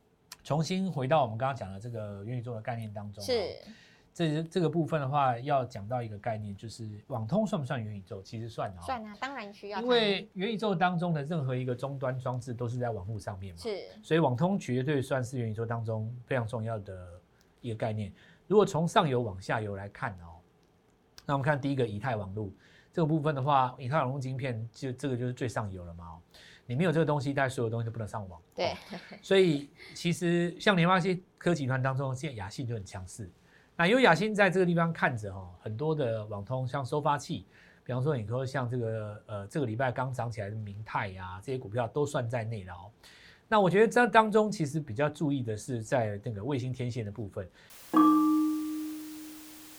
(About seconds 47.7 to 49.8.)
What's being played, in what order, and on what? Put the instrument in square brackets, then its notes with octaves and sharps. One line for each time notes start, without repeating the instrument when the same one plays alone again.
[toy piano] D#4 D6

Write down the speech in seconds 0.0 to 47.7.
重新回到我们刚刚讲的这个元宇宙的概念当中，是这这个部分的话，要讲到一个概念，就是网通算不算元宇宙？其实算啊、算啊，当然需要，因为元宇宙当中的任何一个终端装置都是在网络上面嘛，是所以网通绝对算是元宇宙当中非常重要的一个概念。如果从上游往下游来看哦，那我们看第一个以太网络这个部分的话，以太网络晶片就这个就是最上游了嘛哦，你没有这个东西，大概所有东西都不能上网。对哦所以其实像联发科科集团当中，现在雅信就很强势。那因为雅信在这个地方看着哈，很多的网通像收发器，比方说你说像这个呃这个礼拜刚涨起来的明泰呀，这些股票都算在内了哦。那我觉得这当中其实比较注意的是在那个卫星天线的部分，